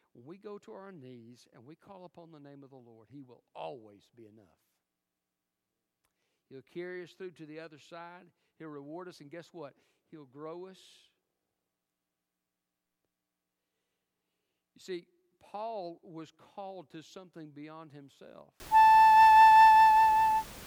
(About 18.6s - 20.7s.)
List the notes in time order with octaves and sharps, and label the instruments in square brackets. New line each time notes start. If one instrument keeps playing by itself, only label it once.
[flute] A5